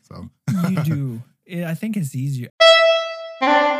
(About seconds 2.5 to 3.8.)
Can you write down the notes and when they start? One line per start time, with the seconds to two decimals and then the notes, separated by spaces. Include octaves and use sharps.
2.61 E5
3.42 C4
3.47 D4